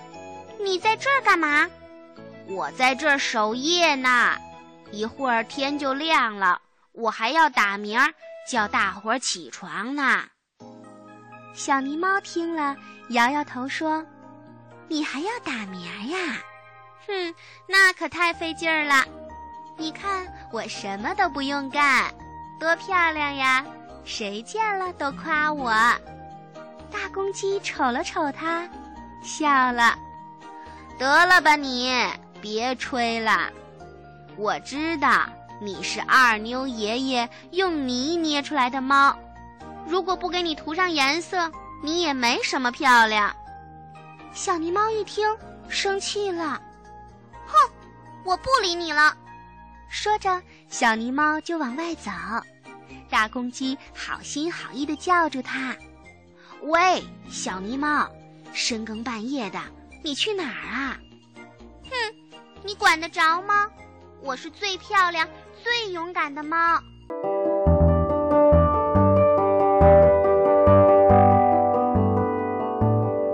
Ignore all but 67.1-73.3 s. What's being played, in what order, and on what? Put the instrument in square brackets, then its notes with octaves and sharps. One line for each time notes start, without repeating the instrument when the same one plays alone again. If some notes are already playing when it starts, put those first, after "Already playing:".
Already playing: [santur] D4 E4 B4
G3
E4
[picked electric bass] E2 [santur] D4
[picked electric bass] E2
[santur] D5
D4
D4
[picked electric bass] E2 [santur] D5
[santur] A4
[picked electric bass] G2 [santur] D4
[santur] D5
G3
G3
[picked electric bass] E2 [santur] G3
[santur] B4
G4
D4
[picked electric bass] G2 [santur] D4
[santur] G4
[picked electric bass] G2 [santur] B3
[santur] B4
E4
B3
[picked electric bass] G2 [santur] A3
[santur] B4
B4
A3
[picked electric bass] A2 [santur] D4
[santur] G3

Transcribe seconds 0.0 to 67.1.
你在这儿干嘛？我在这儿守夜呢。一会儿天就亮了，我还要打鸣儿，叫大伙儿起床呢。小泥猫听了，摇摇头说：“你还要打鸣呀？哼，那可太费劲儿了。”你看我什么都不用干，多漂亮呀！谁见了都夸我。大公鸡瞅了瞅它，笑了。得了吧你，别吹了。我知道你是二妞爷爷用泥捏出来的猫，如果不给你涂上颜色，你也没什么漂亮。小泥猫一听，生气了，哼，我不理你了。说着，小泥猫就往外走。大公鸡好心好意的叫住它：“喂，小泥猫，深更半夜的，你去哪儿啊？”“哼，你管得着吗？我是最漂亮、最勇敢的猫，